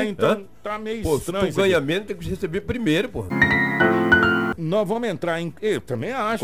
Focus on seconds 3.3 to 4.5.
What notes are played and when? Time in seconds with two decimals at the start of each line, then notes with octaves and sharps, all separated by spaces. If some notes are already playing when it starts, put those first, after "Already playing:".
Already playing: C#3 F3 G#3 C4 C7
3.42 A#6
3.51 B6
3.80 A2 F3 A3 C4 F#6
4.12 F#6
4.23 F6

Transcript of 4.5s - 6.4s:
Nós vamos entrar em. Eu também acho.